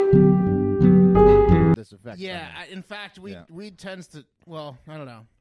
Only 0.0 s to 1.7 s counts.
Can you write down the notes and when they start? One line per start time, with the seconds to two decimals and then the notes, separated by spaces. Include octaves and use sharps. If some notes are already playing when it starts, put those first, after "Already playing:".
Already playing: G4
0.13 D3 F#3 B3
0.46 G2
0.80 D3 F#3 B3
1.14 G1 G#4
1.49 F2 C#3 E3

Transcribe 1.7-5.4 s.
this effect. Yeah. I, in fact, weed, Yeah. weed tends to, well, I don't know.